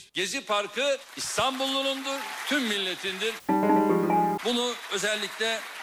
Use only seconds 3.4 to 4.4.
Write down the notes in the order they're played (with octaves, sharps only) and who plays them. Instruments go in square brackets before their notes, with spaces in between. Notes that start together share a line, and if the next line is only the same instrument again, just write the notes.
[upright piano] G3 [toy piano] D#4
[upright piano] G#3
[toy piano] D#4
[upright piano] G3
[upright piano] F3 [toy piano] G4
[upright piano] F3
[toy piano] G#5
[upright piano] G#3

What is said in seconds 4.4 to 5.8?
Bunu özellikle